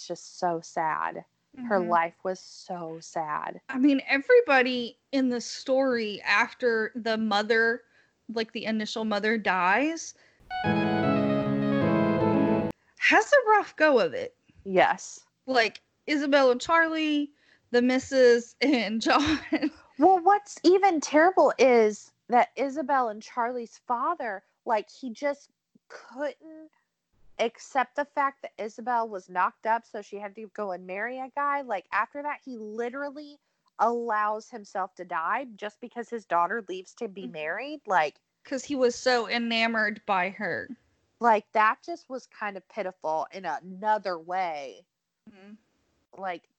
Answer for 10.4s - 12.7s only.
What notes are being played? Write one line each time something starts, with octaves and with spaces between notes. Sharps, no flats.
F#5
A2 E3 G#3 G#5
G#5
F#5
C#3 G#3 E5
D#5
D#5
C#3 G#3
D#5
C#5
A2 E3 G#3 C5
A2 E3 G#3 A4
C#4
A3